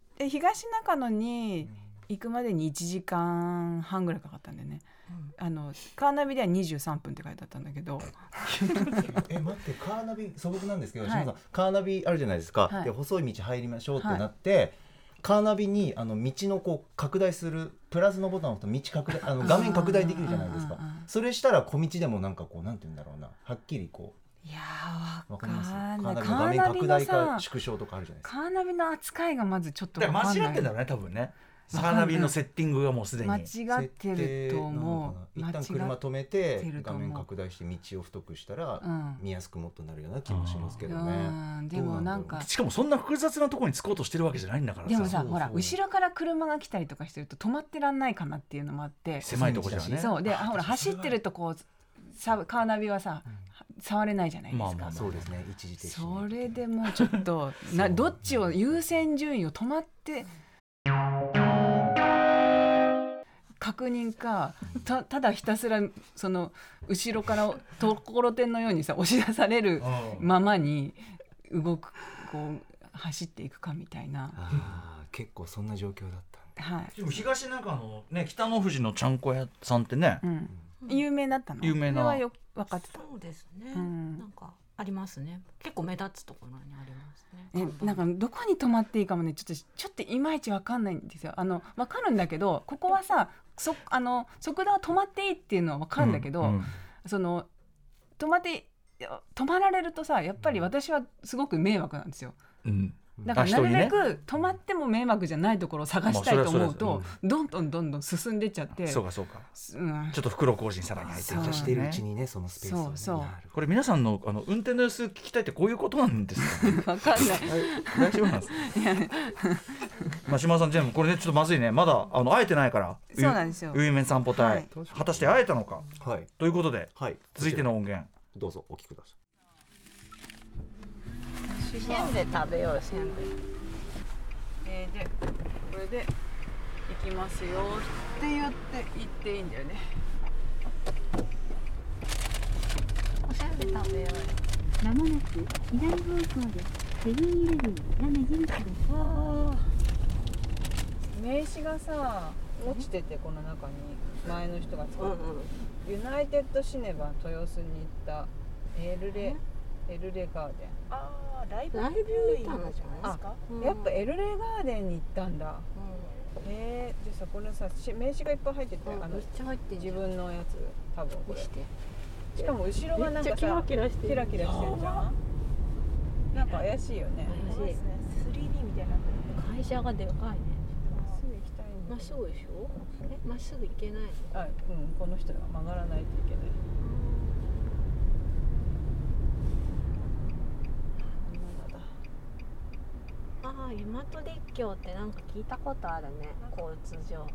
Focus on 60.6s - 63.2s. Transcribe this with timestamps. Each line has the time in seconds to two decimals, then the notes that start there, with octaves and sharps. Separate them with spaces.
60.86 C#3
61.35 A2 C#3 G#3 F#5
61.96 C4 D#4 D#5 G5